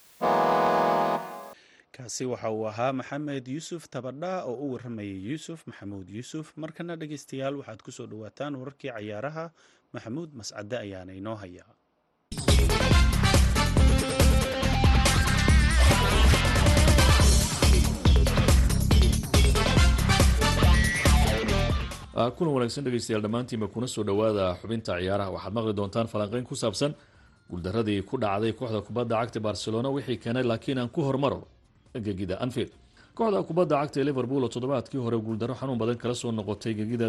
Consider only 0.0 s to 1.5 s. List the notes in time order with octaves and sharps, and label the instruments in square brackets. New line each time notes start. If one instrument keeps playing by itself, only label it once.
[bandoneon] E3 F#3 G#3 A#3 B3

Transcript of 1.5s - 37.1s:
Kaasi waxa uu ahaa maxamed yuusuf tabadha oo u waramayay yuusuf maxamuud yuusuf. Markana dhegeystayaal waxaad ku soo dhowaataan wararkii cayaaraha maxamuud mascade ayaana inoo haya kulan wanaagsan dhegeystayaal dhammaantiinba kuna soo dhowaada xubinta ciyaaraha. Waxaad maqli doontaan falanqeyn ku saabsan guuldaradii ku dhacday kooxda kubadda cagta barcelona wixii keenay laakiin aan ku hormaro gegida anfield. Kooxda kubadda cagta ee liverpool oo toddobaadkii hore guuldaro xanuun badan kala soo noqotay gegida